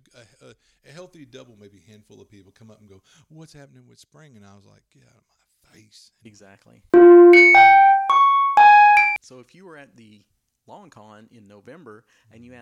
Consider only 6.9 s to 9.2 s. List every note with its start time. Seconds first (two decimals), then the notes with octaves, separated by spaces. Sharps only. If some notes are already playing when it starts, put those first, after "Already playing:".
6.94 F4
7.33 C#7
7.55 G5
8.10 C#6
8.57 G#5
8.97 D7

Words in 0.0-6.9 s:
a, a, a healthy double, maybe handful of people come up and go, "What's happening with spring?" And I was like, "Get out of my face!" Exactly.